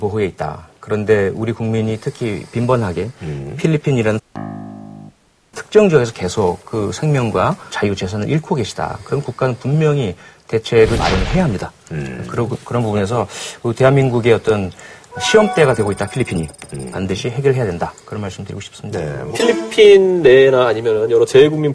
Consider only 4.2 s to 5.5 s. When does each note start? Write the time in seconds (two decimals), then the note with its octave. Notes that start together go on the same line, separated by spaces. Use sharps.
4.36 G#1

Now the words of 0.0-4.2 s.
보호에 있다. 그런데 우리 국민이 특히 빈번하게 필리핀이라는